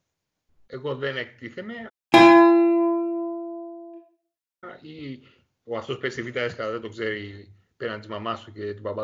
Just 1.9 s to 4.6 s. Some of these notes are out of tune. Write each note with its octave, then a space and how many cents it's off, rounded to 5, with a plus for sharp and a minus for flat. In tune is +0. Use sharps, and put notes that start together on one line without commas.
E4 +45 G#5 -45